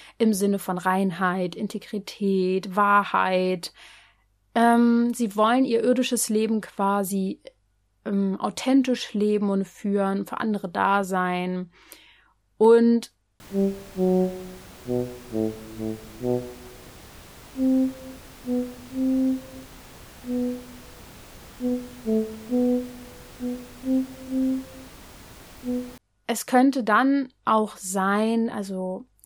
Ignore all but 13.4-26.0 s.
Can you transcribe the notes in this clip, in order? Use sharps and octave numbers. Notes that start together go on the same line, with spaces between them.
G3
F#3
B2
A2
A2
B2
C4
B3
C4
B3
B3
A3
B3
B3
C4
C4
B3